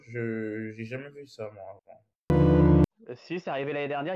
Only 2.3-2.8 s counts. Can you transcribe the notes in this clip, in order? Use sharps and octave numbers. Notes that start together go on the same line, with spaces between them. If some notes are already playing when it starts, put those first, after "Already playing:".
Already playing: D#2 D3 F3 B4